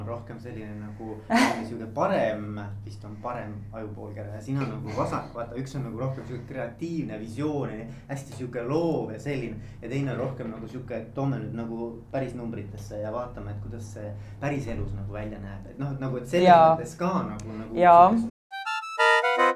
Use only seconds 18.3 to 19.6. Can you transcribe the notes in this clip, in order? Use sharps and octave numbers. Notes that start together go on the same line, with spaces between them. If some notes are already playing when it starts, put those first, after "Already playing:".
G5
A5 E6 F6
E6
A#4 D#5 A5 B5 F6
B4 F5 F#5
C4 F4 B4 C5 D#5 F#5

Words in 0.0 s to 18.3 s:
rohkem selline nagu sihuke parem, vist on parem ajupoolkera ja sina nagu vasak, vaata, üks on nagu rohkem sihuke kreatiivne visioon ja hästi sihuke loov ja selline. ja teine on rohkem nagu sihuke, et toome nüüd nagu päris numbritesse ja vaatame, et kuidas see päriselus nagu välja näeb, et noh, et nagu, et selles mõttes ka nagu, nagu,